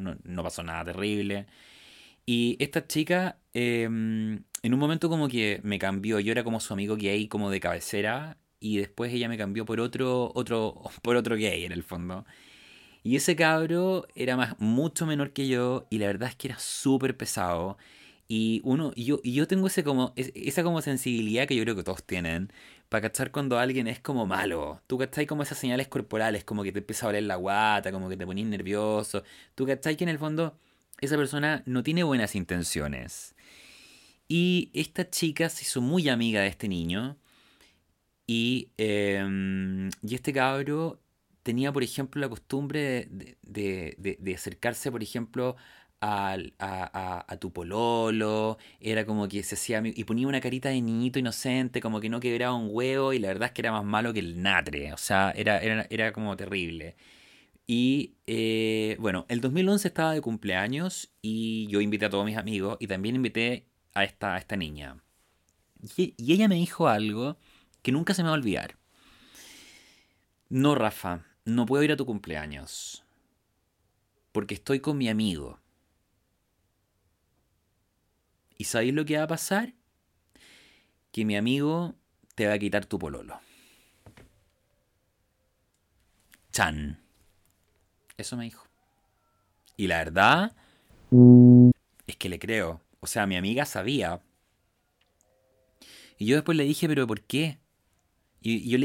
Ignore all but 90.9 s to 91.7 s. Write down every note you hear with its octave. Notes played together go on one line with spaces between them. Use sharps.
B2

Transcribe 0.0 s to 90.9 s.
No, pasó nada terrible. Y esta chica, eh, en un momento como que me cambió. Yo era como su amigo gay, como de cabecera y después ella me cambió por otro, otro, por otro gay en el fondo. Y ese cabro era más, mucho menor que yo y la verdad es que era súper pesado. Y uno, y yo, y yo tengo ese como, esa como sensibilidad que yo creo que todos tienen para cachar cuando alguien es como malo. Tú cachai como esas señales corporales, como que te empieza a oler la guata, como que te pones nervioso. Tú cachai que en el fondo esa persona no tiene buenas intenciones. Y esta chica se hizo muy amiga de este niño y, eh, y este cabro tenía, por ejemplo, la costumbre de, de, de, de acercarse, por ejemplo, a, a, a, tu pololo, era como que se hacía y ponía una carita de niñito inocente, como que no quebraba un huevo y la verdad es que era más malo que el natre, o sea, era, era, era como terrible. Y eh, bueno, el 2011 estaba de cumpleaños y yo invité a todos mis amigos y también invité a esta, a esta niña. Y, y ella me dijo algo que nunca se me va a olvidar. No, Rafa, no puedo ir a tu cumpleaños. Porque estoy con mi amigo. ¿Y sabéis lo que va a pasar? Que mi amigo te va a quitar tu pololo. Chan. Eso me dijo. Y la verdad